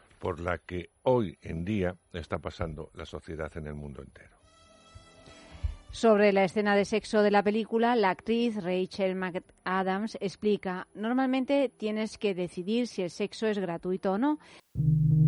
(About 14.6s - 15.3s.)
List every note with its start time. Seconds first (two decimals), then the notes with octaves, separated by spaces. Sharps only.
14.75 C2 C3 D#3
15.10 C3 D#3